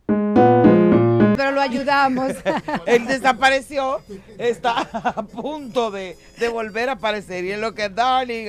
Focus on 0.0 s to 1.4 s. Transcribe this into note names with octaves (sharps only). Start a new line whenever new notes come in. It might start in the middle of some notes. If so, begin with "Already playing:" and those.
G#3
A#2 B3
F3 G#3
A#2
G#3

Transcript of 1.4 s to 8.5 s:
pero lo ayudamos. Él desapareció, está a punto de, de volver a aparecer. Y en lo que Darling